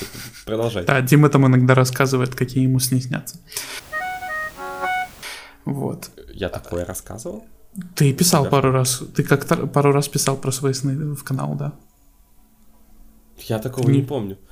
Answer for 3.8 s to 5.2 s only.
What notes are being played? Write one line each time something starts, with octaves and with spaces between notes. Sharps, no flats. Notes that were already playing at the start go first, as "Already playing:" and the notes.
D#5
F#5
F#5
D#5
F#3 C#4 F#4
F#5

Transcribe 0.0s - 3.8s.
Продолжайте. Да, Дима там иногда рассказывает, какие ему сны снятся.